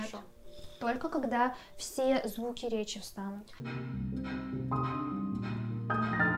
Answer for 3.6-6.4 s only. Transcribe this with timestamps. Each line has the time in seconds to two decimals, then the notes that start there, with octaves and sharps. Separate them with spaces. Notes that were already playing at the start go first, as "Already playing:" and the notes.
Already playing: C3 A#3
3.73 C3
3.93 C2
4.12 C4
4.31 C4
4.52 C3
4.71 C3 C6 D#6
4.91 D4
5.11 G3
5.31 A#2
5.50 A#2
5.70 A#3
5.90 A3 D#6 G6
6.10 F2 A#6
6.20 F6 A6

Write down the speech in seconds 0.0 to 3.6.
хорошо. Только когда все звуки речи встанут.